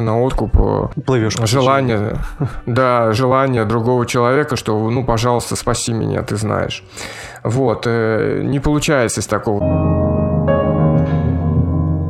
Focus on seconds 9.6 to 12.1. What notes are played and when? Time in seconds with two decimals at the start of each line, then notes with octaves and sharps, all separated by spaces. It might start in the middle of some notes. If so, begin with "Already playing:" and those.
Already playing: F1 D#3 G#3 D#5
9.70 D#3
9.84 G#3
10.01 D#2
10.17 G#3
10.31 D#2
10.47 G#3 C#5
10.63 D#3
10.78 D#2
10.94 F1
11.10 D#2
11.25 F1
11.41 D#2
11.56 F1
11.71 D#3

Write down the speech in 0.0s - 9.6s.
на откуп Плывешь желанию желание, да, желание другого человека, что, ну, пожалуйста, спаси меня, ты знаешь. Вот, э, не получается из такого